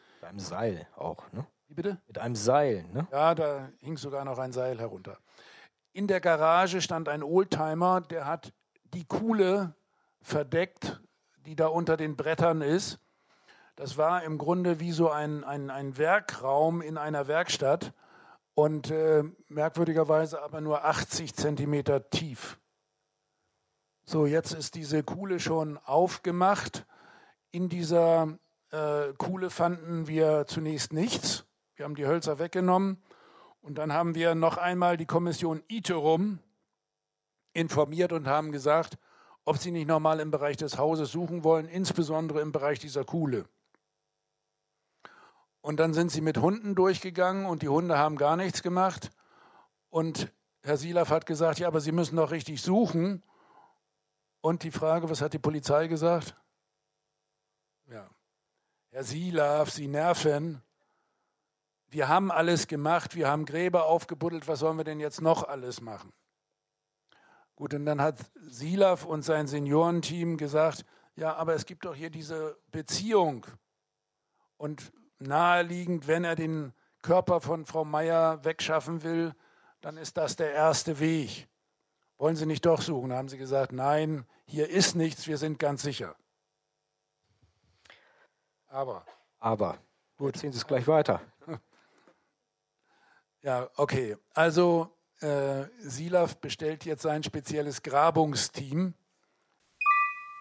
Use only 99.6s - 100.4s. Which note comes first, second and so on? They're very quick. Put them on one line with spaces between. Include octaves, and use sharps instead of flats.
D#7 D6 B6